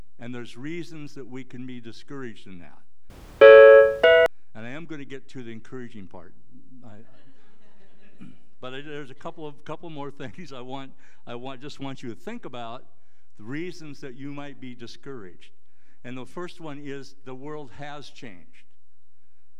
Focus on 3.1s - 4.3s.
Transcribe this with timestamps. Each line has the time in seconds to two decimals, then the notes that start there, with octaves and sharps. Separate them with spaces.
3.41 A4 C#5
4.03 B4 E5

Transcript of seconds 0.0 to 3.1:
and there's reasons that we can be discouraged in that.